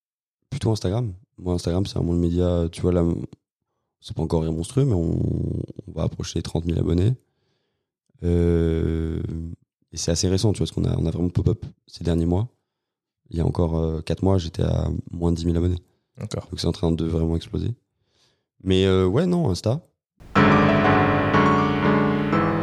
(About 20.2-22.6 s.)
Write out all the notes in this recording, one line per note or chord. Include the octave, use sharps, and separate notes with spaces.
G#1 F#2 D3 G#3 E6
D6
E5
G#1 F#2 D3 G#3 F#5
F#2 D3 G#3 C#6
C#6
D6
F#2 D3 G#3
G#1 G#2 E3 E6